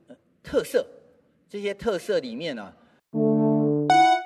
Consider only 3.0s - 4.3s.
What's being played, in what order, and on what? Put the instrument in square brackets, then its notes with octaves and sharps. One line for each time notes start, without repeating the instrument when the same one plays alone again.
[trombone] D3 [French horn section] A3
[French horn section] E4 F4 [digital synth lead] F#5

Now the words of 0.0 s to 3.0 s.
特色，这些特色里面呢、啊，